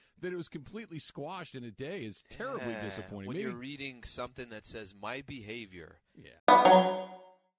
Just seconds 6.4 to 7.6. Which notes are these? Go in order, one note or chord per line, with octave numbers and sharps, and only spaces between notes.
B3
F#3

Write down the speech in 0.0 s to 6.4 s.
that it was completely squashed in a day is terribly Yeah, disappointing. When Maybe you're reading something that says my behavior Yeah.